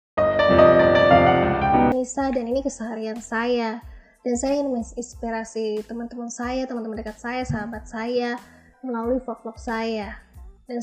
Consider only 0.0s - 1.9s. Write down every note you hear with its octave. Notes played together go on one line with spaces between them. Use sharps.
G1 D#5
D5
F2 C3 F3
D#5
G1 D5
D5
F2 C3 F3 F5
F#5
C#2
G5
B2 G3 B3 D#4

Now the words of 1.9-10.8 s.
Nisa dan ini keseharian saya. Dan saya ingin menginspirasi teman-teman saya teman-teman dekat saya sahabat saya melalui vlog-vlog saya. Dan